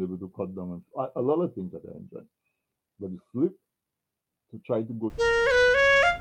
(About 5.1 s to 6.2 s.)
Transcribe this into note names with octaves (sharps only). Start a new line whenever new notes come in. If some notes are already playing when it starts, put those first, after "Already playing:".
A#4
C#5
B4
C#5
F5